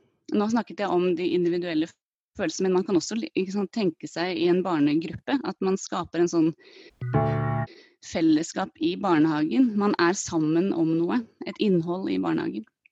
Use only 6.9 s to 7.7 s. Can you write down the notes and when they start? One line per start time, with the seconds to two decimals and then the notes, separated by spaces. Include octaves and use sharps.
7.01 B2
7.13 D2 A#2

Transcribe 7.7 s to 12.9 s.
fellesskap i barnehagen. Man er sammen om noe, et innhold i barnehagen.